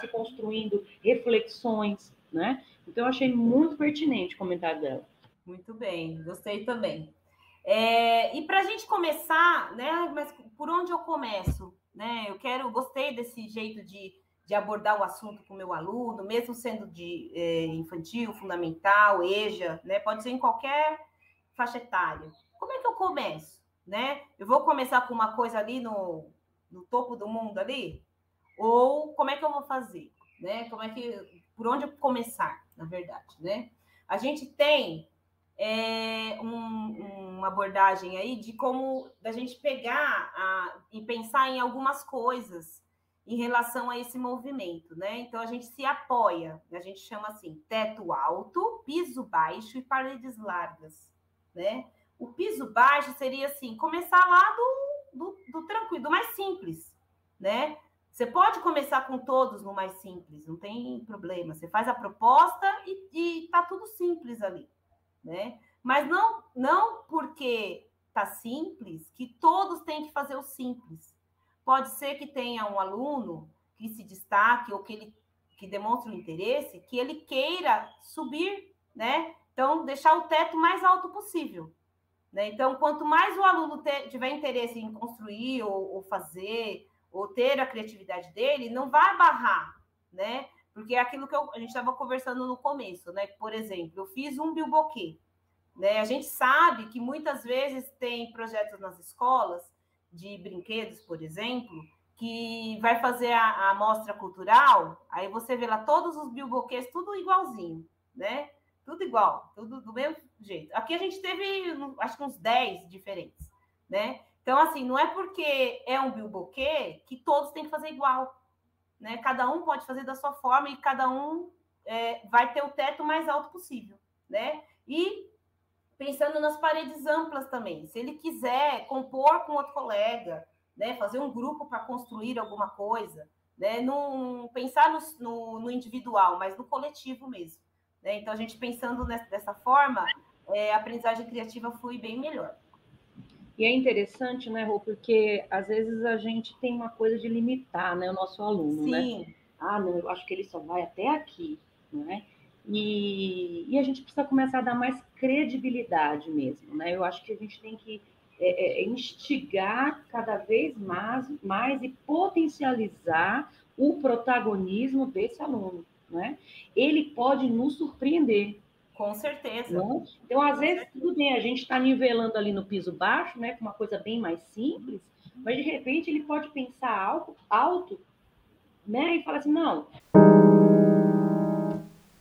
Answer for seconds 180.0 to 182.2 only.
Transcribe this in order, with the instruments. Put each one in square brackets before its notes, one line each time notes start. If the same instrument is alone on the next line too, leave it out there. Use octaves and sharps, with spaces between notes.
[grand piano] E3 G3 G#3 D#4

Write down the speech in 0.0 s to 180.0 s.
se construindo reflexões, né? Então, eu achei muito pertinente o comentário dela. Muito bem, gostei também. É, e para a gente começar, né? Mas por onde eu começo? Né? Eu quero, gostei desse jeito de, de abordar o assunto com o meu aluno, mesmo sendo de é, infantil, fundamental, EJA, né? Pode ser em qualquer faixa etária. Como é que eu começo? Né? Eu vou começar com uma coisa ali no, no topo do mundo ali? Ou como é que eu vou fazer? Né? Como é que por onde começar, na verdade, né? A gente tem é, um, uma abordagem aí de como da gente pegar a, e pensar em algumas coisas em relação a esse movimento, né? Então a gente se apoia, a gente chama assim teto alto, piso baixo e paredes largas, né? O piso baixo seria assim, começar lá do, do, do tranquilo, do mais simples, né? Você pode começar com todos no mais simples, não tem problema. Você faz a proposta e, e tá tudo simples ali, né? Mas não, não porque tá simples que todos têm que fazer o simples. Pode ser que tenha um aluno que se destaque ou que ele que demonstre um interesse, que ele queira subir, né? Então, deixar o teto mais alto possível. Né? Então, quanto mais o aluno ter, tiver interesse em construir ou, ou fazer ou ter a criatividade dele, não vai barrar, né? Porque é aquilo que eu, a gente estava conversando no começo, né? Por exemplo, eu fiz um bilboquê, né? A gente sabe que muitas vezes tem projetos nas escolas de brinquedos, por exemplo, que vai fazer a, a amostra cultural, aí você vê lá todos os bilboquês, tudo igualzinho, né? Tudo igual, tudo do mesmo jeito. Aqui a gente teve, acho que uns 10 diferentes, né? Então, assim, não é porque é um bilboquê que todos têm que fazer igual. Né? Cada um pode fazer da sua forma e cada um é, vai ter o teto mais alto possível. Né? E pensando nas paredes amplas também. Se ele quiser compor com outro colega, né? fazer um grupo para construir alguma coisa, né? Não pensar no, no, no, individual, mas no coletivo mesmo. Né? Então, a gente pensando nessa, dessa forma, é, a aprendizagem criativa foi bem melhor. E é interessante, né, Rô, porque às vezes a gente tem uma coisa de limitar, né, o nosso aluno, né? Sim. né? Ah, não, eu acho que ele só vai até aqui, né? E, e a gente precisa começar a dar mais credibilidade mesmo, né? Eu acho que a gente tem que é, é, é instigar cada vez mais, mais e potencializar o protagonismo desse aluno, né? Ele pode nos surpreender, com certeza. Né? Então, às vezes, tudo bem, a gente está nivelando ali no piso baixo, né, com uma coisa bem mais simples, mas de repente ele pode pensar alto, alto né, e falar assim, não,